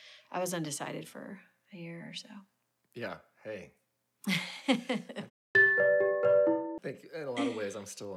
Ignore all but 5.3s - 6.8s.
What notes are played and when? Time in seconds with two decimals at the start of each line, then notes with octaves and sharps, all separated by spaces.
5.55 G4 A6
5.78 B4 D5
6.00 G4
6.23 B4 D5
6.47 E4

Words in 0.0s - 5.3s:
I was undecided for a year or so. Yeah. Hey. I